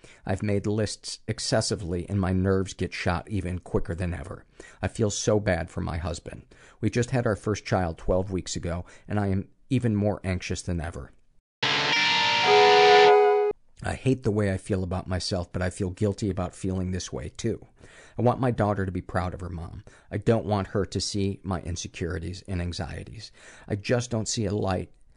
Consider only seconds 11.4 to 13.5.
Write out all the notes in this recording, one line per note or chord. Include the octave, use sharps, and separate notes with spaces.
C#2 D3
D4 A#4
G#4 B4 F#5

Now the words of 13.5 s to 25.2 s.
I hate the way I feel about myself, but I feel guilty about feeling this way too. I want my daughter to be proud of her mom. I don't want her to see my insecurities and anxieties. I just don't see a light